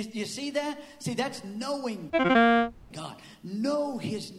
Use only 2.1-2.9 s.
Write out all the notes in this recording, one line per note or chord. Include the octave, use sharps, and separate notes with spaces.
E4
C4
F3
C4
A#3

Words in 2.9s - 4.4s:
God. Know His